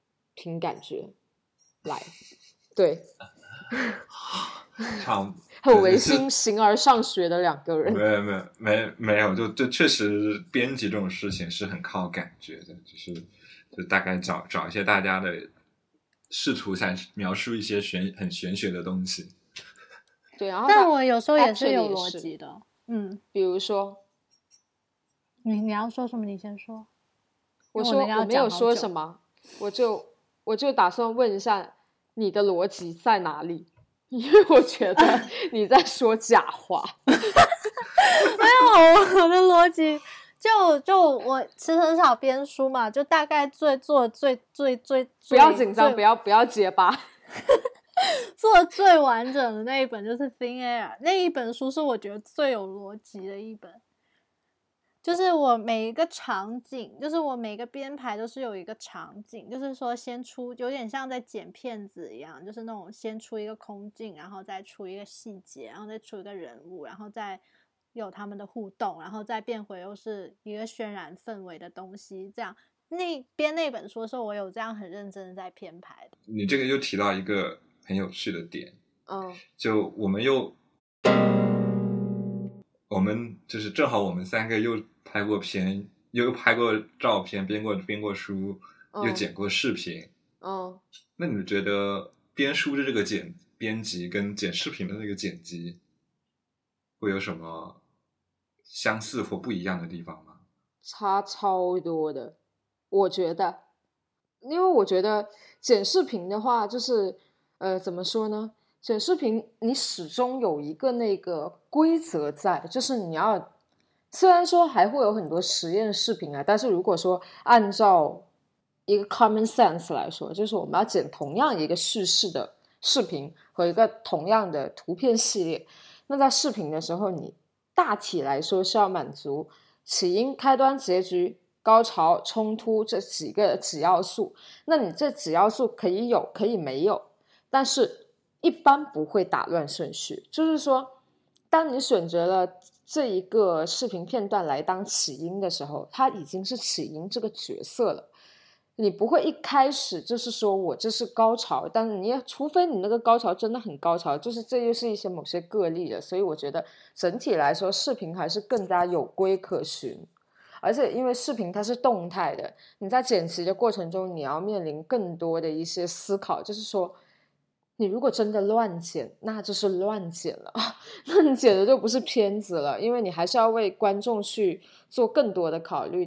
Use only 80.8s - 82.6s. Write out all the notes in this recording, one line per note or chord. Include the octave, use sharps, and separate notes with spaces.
B2 G3 G#3 A#3 C4